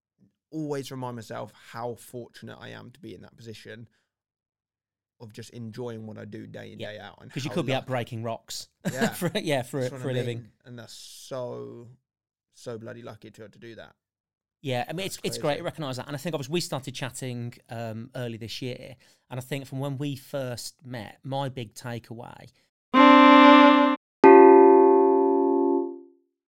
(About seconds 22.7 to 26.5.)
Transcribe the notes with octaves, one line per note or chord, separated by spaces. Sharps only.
C4 D4
C#4 F4 G4 A5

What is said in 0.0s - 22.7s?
always remind myself how fortunate I am to be in that position of just enjoying what I do day in, Yeah. day out. and Because you could be up breaking rocks. Yeah. for, yeah, for, for a living. And that's so so bloody lucky to be able to do that. Yeah, I mean it's it's great to recognise that, and I think obviously we started chatting um, early this year, and I think from when we first met, my big takeaway